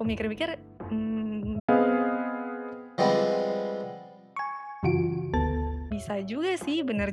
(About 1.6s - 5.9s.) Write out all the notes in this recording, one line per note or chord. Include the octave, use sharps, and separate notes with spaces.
B3 C4 G#4 D#5 F5
F3 G3 G#3 B3 C4
G#5 C#6
F#2 C#3 E3 F4 F#4 D7
G1 D2 B3 A4 A5 A6